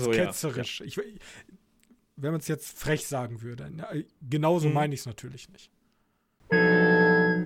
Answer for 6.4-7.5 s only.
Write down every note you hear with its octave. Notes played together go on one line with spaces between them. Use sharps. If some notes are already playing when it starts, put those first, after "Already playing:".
G2 B2 F3 F#3 D#4 A4 G#6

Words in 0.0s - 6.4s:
so, ketzerisch, ja. ich, wenn man es jetzt frech sagen würde, na, genauso hm. meine ich es natürlich nicht.